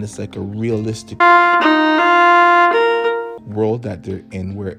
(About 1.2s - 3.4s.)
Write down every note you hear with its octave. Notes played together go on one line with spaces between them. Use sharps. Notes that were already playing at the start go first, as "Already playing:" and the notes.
Already playing: F4
D#4
F4
A#4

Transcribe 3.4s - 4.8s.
world that they're in where